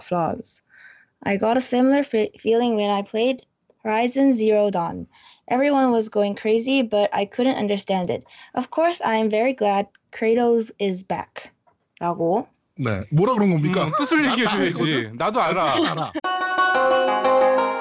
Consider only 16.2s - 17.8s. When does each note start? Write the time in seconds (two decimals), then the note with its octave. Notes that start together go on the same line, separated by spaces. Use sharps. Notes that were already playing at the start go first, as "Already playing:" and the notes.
16.24 F#4
16.41 F#4
16.58 F#4
16.75 C4
16.91 F#4
17.08 G#3
17.24 C4
17.41 G#3
17.58 A#4